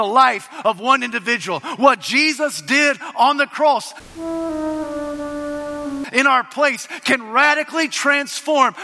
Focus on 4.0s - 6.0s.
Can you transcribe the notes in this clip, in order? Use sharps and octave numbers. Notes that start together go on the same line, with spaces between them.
E4
D#4
D4
D4
C#4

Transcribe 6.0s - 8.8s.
in our place can radically transform